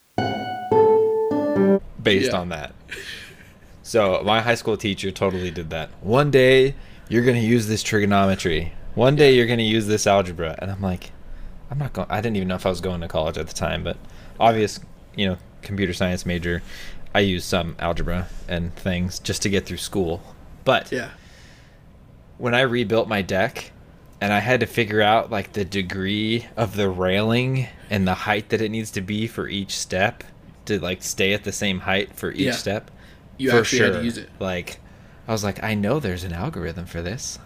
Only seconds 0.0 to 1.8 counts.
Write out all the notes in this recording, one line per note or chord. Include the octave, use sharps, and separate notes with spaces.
F#5
A4
D4
G3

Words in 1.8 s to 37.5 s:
based Yeah. on that. So, my high school teacher totally did that. One day you're going to use this trigonometry. One day you're going to use this algebra, and I'm like, I'm not going. I didn't even know if I was going to college at the time, but obvious, you know, computer science major. I used some algebra and things just to get through school. But yeah, when I rebuilt my deck and I had to figure out like the degree of the railing and the height that it needs to be for each step to like stay at the same height for each Yeah. step. You for actually had to use it. Like I was like, I know there's an algorithm for this.